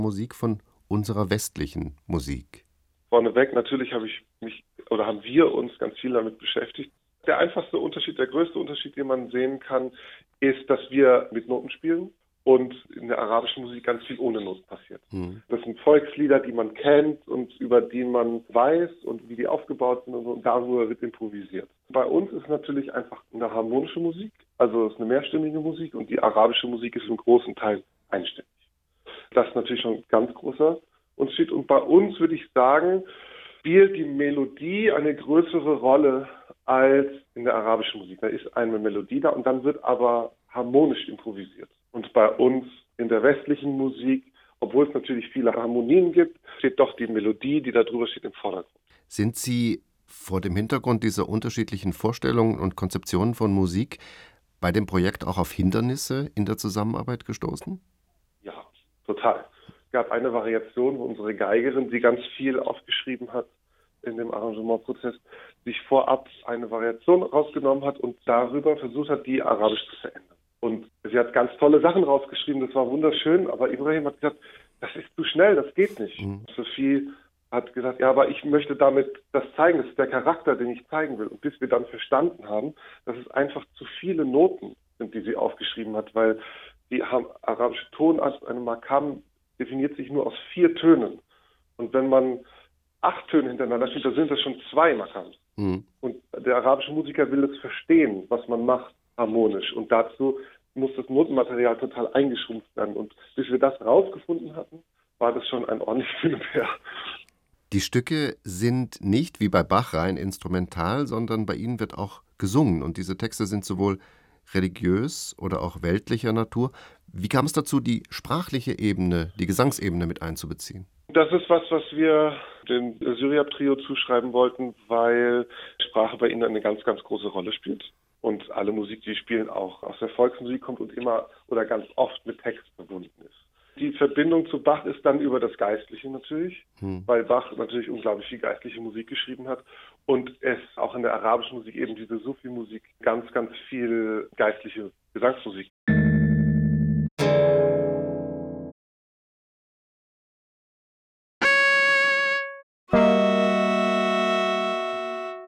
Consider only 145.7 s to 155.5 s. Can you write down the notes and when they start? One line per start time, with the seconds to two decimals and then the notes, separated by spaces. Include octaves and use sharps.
145.88 E2 D#3 G#3 A3 A6
147.19 F2 D3 E3 G#3
151.41 C#5
152.93 G3 A#3 F#4 D#5 E5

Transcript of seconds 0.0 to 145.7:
Musik von unserer westlichen Musik? Vorneweg, natürlich habe ich mich oder haben wir uns ganz viel damit beschäftigt. Der einfachste Unterschied, der größte Unterschied, den man sehen kann, ist, dass wir mit Noten spielen und in der arabischen Musik ganz viel ohne Noten passiert. Mhm. Das sind Volkslieder, die man kennt und über die man weiß und wie die aufgebaut sind und, so, und darüber wird improvisiert. Bei uns ist natürlich einfach eine harmonische Musik, also es ist eine mehrstimmige Musik und die arabische Musik ist im großen Teil einstimmig. Das ist natürlich schon ein ganz großer Unterschied. Und bei uns würde ich sagen, spielt die Melodie eine größere Rolle als in der arabischen Musik. Da ist eine Melodie da und dann wird aber harmonisch improvisiert. Und bei uns in der westlichen Musik, obwohl es natürlich viele Harmonien gibt, steht doch die Melodie, die da drüber steht, im Vordergrund. Sind Sie vor dem Hintergrund dieser unterschiedlichen Vorstellungen und Konzeptionen von Musik bei dem Projekt auch auf Hindernisse in der Zusammenarbeit gestoßen? Ja, total gab eine Variation, wo unsere Geigerin, die ganz viel aufgeschrieben hat in dem Arrangementprozess, sich vorab eine Variation rausgenommen hat und darüber versucht hat, die arabisch zu verändern. Und sie hat ganz tolle Sachen rausgeschrieben, das war wunderschön, aber Ibrahim hat gesagt, das ist zu schnell, das geht nicht. Mhm. Sophie hat gesagt, ja, aber ich möchte damit das zeigen, das ist der Charakter, den ich zeigen will. Und bis wir dann verstanden haben, dass es einfach zu viele Noten sind, die sie aufgeschrieben hat, weil die arabische Tonart, eine Makam, definiert sich nur aus vier Tönen. Und wenn man acht Töne hintereinander spielt, dann sind das schon zwei Makams. Mhm. Und der arabische Musiker will es verstehen, was man macht, harmonisch. Und dazu muss das Notenmaterial total eingeschrumpft werden. Und bis wir das rausgefunden hatten, war das schon ein ordentliches Hin und Her. Die Stücke sind nicht wie bei Bach rein instrumental, sondern bei ihnen wird auch gesungen. Und diese Texte sind sowohl religiös oder auch weltlicher Natur. Wie kam es dazu, die sprachliche Ebene, die Gesangsebene mit einzubeziehen? Das ist was, was wir dem Syriab-Trio zuschreiben wollten, weil Sprache bei ihnen eine ganz, ganz große Rolle spielt. Und alle Musik, die sie spielen, auch aus der Volksmusik kommt und immer oder ganz oft mit Text verbunden ist. Die Verbindung zu Bach ist dann über das Geistliche natürlich, hm. weil Bach natürlich unglaublich viel geistliche Musik geschrieben hat und es auch in der arabischen Musik eben diese Sufi-Musik ganz, ganz viel geistliche Gesangsmusik